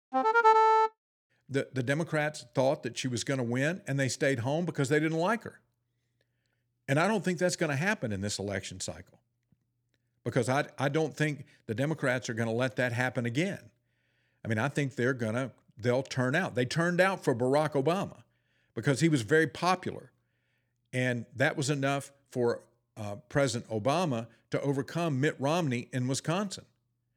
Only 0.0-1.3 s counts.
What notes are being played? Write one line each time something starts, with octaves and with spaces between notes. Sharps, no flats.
C4
A4
A#4
A4
A4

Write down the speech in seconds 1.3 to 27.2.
the, the Democrats thought that she was going to win and they stayed home because they didn't like her. And I don't think that's going to happen in this election cycle because I, I don't think the Democrats are going to let that happen again. I mean, I think they're going to, they'll turn out. They turned out for Barack Obama because he was very popular. And that was enough for uh, President Obama to overcome Mitt Romney in Wisconsin.